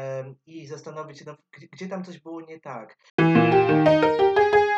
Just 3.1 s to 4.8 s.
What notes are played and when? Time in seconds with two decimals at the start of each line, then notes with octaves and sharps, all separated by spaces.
3.18 E3
3.35 A#2
3.52 G4
3.69 D#3
3.86 D#4
4.02 A#4
4.19 G4
4.36 G#4
4.53 G#4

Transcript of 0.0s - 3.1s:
i zastanowić się, no, gdzie, gdzie, tam coś było nie tak.